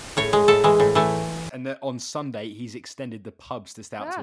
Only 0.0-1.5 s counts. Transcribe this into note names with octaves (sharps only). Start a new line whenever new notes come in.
A2 C#5
G#3
A2 A4
E3 G#3
A2
E3 A3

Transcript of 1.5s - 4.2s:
And that on Sunday, he's extended the pubs to stay out Yeah.